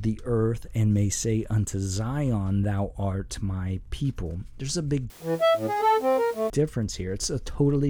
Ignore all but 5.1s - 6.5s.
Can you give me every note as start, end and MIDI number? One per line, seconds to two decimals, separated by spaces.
5.22 5.34 52
5.41 5.54 76
5.56 5.66 45
5.68 5.81 68
5.81 5.97 69
6.02 6.17 60
6.18 6.30 70
6.35 6.47 57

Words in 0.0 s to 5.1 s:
the earth and may say unto Zion, Thou art my people. There's a big